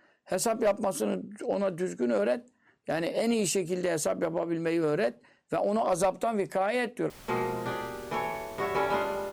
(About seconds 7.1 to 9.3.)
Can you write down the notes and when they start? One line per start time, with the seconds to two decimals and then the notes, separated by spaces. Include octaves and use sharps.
7.28 B2 F3 G#3 A#3
7.66 D4 G4 G#4 D5
8.11 E3 A4 C#5
8.58 G2 F#4 C#5 E5
8.75 E3 G3 C#4 A4
8.90 G3 G#3 D4 F4